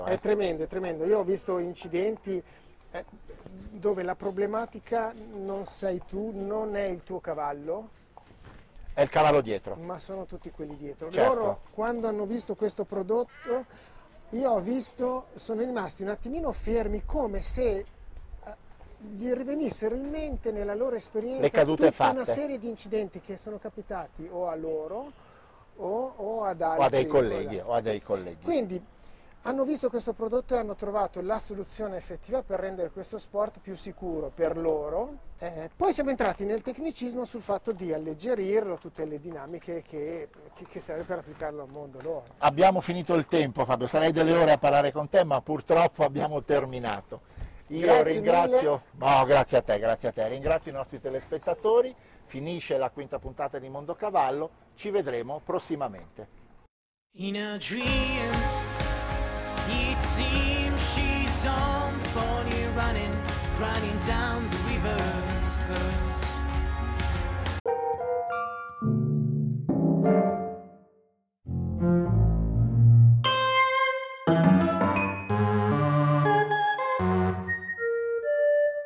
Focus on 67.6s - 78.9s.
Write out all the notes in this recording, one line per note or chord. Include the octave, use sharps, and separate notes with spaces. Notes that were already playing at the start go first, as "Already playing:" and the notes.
A#4 B4 G5 A#5
B4 F5
D6 F6
B2 D3 A3
E3 G3 C4 C#4 E4
F#3 G3 A4 D5 D#5 F5
F1
F3
A1
A#2
C5
E3
F#2
E4
G2
D#7
G#2
D3
G#4
G#5
C5
F#2
A#6
A#4
D5